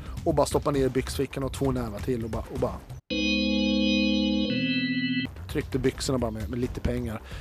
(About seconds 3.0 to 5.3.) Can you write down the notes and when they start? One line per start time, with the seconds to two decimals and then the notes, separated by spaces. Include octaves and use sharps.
3.11 C#2 G#3 B3 D#4 B4 C5
4.50 B2 E3 B3 C4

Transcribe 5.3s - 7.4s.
tryckte byxorna bara med, med lite pengar.